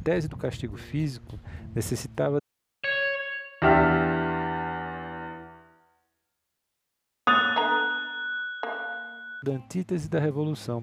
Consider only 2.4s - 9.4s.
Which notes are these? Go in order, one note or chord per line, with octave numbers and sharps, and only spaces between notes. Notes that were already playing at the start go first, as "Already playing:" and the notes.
C#5
E2 D4 G4 E5 F6
C#5 D#6 F#6 A6 F7
D3 B3 A#5
A#3